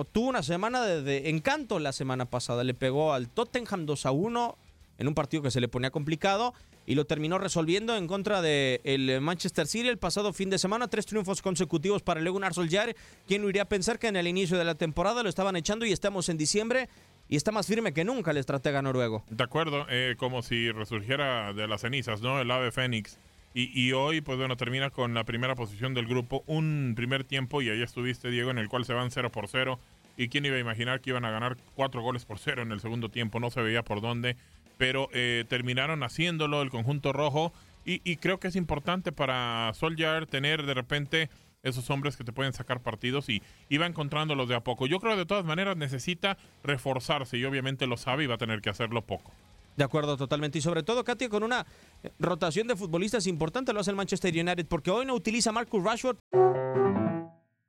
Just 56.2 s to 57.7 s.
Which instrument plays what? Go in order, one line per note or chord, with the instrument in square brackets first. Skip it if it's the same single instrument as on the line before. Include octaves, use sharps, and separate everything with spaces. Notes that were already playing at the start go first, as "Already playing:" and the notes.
[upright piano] C3 [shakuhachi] F#4
[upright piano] C3
[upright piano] B2 [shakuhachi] G4
[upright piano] G2
A2
E3